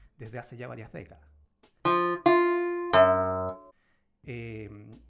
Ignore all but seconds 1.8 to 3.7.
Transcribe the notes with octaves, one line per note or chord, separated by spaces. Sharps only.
F3
F4
F#2